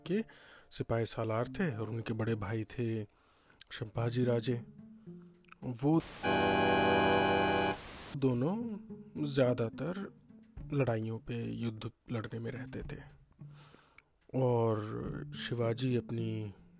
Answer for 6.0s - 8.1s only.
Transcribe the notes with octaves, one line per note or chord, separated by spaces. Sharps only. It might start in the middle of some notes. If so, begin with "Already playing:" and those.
E2 G2 B2 G5 G#5 F#6